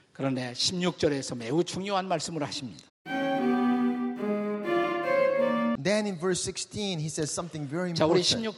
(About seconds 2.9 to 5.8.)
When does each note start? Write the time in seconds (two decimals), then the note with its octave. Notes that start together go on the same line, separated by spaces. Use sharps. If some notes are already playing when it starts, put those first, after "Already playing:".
3.07 C#4 G5
3.39 B3 G4
4.17 G#3
4.65 F4 D5
5.04 C5 C#5
5.37 A#3 D5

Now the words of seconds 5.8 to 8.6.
Then in verse 16, he says something very 자, 우리 important.